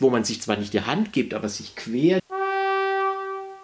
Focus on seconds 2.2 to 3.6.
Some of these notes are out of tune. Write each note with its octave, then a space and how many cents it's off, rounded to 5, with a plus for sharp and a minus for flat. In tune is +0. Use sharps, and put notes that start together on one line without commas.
G4 -20